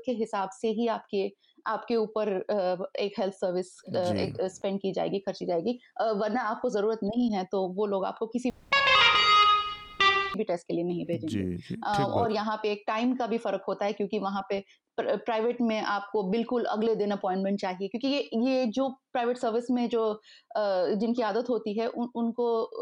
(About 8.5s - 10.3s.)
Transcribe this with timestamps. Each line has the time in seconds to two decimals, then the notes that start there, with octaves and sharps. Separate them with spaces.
8.73 C#5
8.87 C5
8.95 G#4
9.01 A#4
9.15 G#4
10.00 G4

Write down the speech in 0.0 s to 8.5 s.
के हिसाब से ही आपके आपके ऊपर एक हेल्थ सर्विस स्पेंड की जाएगी खर्ची जाएगी वरना आपको ज़रूरत नहीं है तो वो लोग आपको किसी